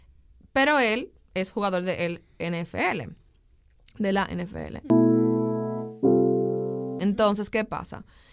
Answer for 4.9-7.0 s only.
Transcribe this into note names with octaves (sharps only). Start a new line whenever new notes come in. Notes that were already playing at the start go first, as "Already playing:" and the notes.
Already playing: B2 A3 E4 A4
C3 G3 C4 F4 A4